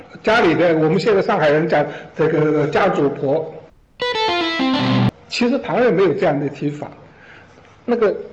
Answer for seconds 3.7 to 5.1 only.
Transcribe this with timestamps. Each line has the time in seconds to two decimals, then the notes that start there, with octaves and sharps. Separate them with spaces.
4.02 B4
4.15 A4
4.28 F4
4.41 E4
4.59 C4
4.74 D4
4.79 B2 G3 C4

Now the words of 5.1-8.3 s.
其实唐人没有这样的提法。那个